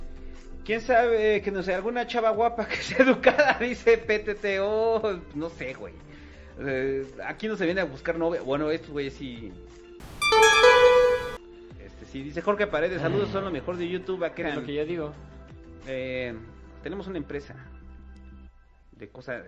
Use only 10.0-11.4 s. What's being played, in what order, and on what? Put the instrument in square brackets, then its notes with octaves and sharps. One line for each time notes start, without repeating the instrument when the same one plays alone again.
[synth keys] D6
A4
G#5
D6
B4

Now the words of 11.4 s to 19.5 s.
Este, sí, dice Jorge Paredes, saludos, son lo mejor de YouTube. ¿a qué Es eran? lo que yo digo. Eh, tenemos una empresa de cosas.